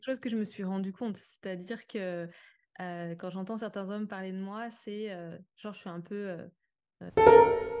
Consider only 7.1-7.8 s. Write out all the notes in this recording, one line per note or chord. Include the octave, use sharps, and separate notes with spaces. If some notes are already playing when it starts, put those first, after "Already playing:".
A4
A#4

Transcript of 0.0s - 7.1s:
chose que je me suis rendu compte, c'est-à-dire que euh, quand j'entends certains hommes parler de moi, c'est euh, genre je suis un peu,